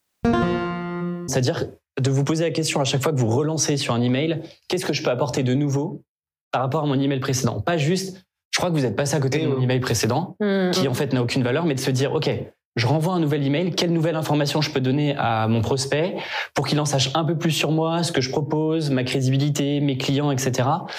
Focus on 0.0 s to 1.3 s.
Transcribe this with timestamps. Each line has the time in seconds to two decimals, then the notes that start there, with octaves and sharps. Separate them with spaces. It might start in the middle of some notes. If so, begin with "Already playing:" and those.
0.25 A#3
0.33 F4
0.42 F3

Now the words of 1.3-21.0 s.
C'est-à-dire de vous poser la question à chaque fois que vous relancez sur un email, qu'est-ce que je peux apporter de nouveau par rapport à mon email précédent? Pas juste, je crois que vous êtes passé à côté Et de mon oui. email précédent, Hmm. qui en fait n'a aucune valeur, mais de se dire, OK, je renvoie un nouvel email, quelle nouvelle information je peux donner à mon prospect pour qu'il en sache un peu plus sur moi, ce que je propose, ma crédibilité, mes clients, etc.